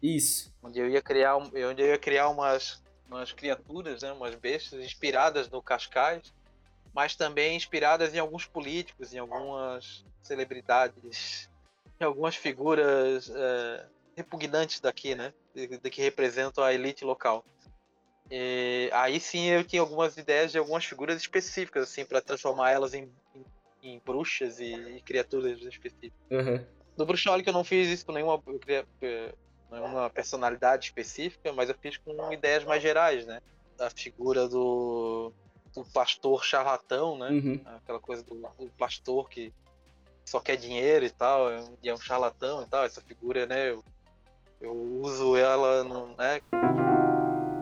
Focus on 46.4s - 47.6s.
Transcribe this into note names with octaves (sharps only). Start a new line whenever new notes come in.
F4
C3 D#3 E4 F#4
F4 G4
F#4
D#4 F4